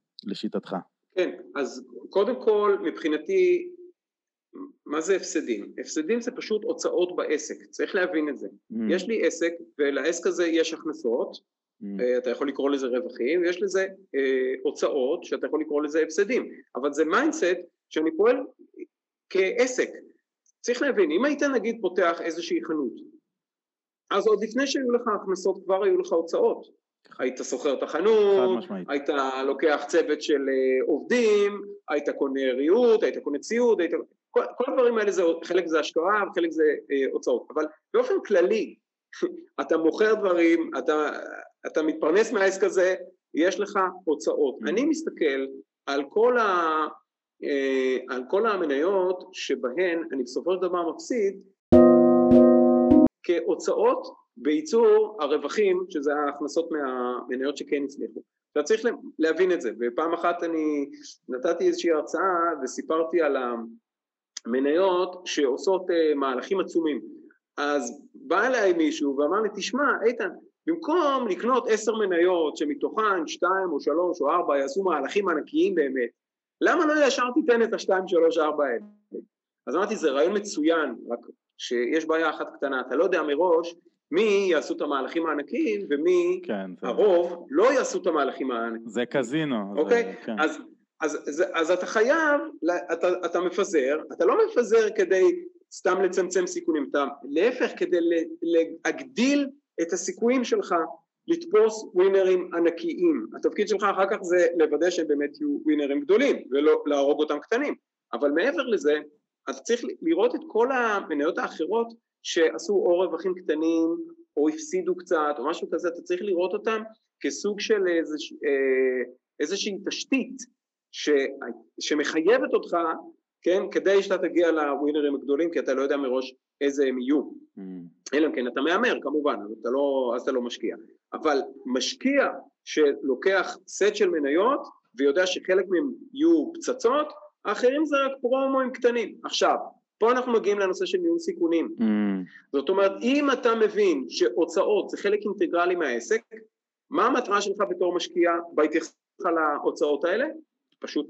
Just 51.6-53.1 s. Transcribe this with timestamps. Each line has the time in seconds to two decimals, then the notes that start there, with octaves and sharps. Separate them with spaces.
51.72 B3 F4 C5 D#5
52.31 B3 F4 C5 D#5
52.91 C4 D#4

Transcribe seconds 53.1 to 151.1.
כהוצאות בייצור הרווחים, שזה ההכנסות מהמניות שכן הצליחו. אתה צריך להבין את זה, ופעם אחת אני נתתי איזושהי הרצאה וסיפרתי על המניות שעושות uh, מהלכים עצומים, אז בא אליי מישהו ואמר לי, תשמע, איתן, במקום לקנות עשר מניות שמתוכן שתיים או שלוש או ארבע יעשו מהלכים ענקיים באמת, למה לא ישר תיתן את השתיים, שלוש, ארבע האלה? אז אמרתי, זה רעיון מצוין, רק שיש בעיה אחת קטנה, אתה לא יודע מראש מי יעשו את המהלכים הענקיים ומי, כן, הרוב, זה... לא יעשו את המהלכים הענקיים. זה קזינו. אוקיי? זה, כן. אז, אז, אז, אז אתה חייב, אתה, אתה מפזר, אתה לא מפזר כדי סתם לצמצם סיכונים, אתה להפך כדי להגדיל את הסיכויים שלך לתפוס ווינרים ענקיים. התפקיד שלך אחר כך זה לוודא שבאמת יהיו ווינרים גדולים ולא להרוג אותם קטנים. אבל מעבר לזה, אז צריך לראות את כל המניות האחרות שעשו או רווחים קטנים או הפסידו קצת או משהו כזה, אתה צריך לראות אותם כסוג של איזוש, אה, איזושהי תשתית ש, שמחייבת אותך, כן, כדי שאתה תגיע לווינרים הגדולים, כי אתה לא יודע מראש איזה הם יהיו. Mm. אלא אם כן אתה מהמר כמובן, אז אתה, לא, אז אתה לא משקיע. אבל משקיע שלוקח סט של מניות ויודע שחלק מהם יהיו פצצות, האחרים זה רק פרומואים קטנים. עכשיו, פה אנחנו מגיעים לנושא של ניהול סיכונים. Mm. זאת אומרת, אם אתה מבין שהוצאות זה חלק אינטגרלי מהעסק, מה המטרה שלך בתור משקיע בהתייחסות להוצאות האלה? פשוט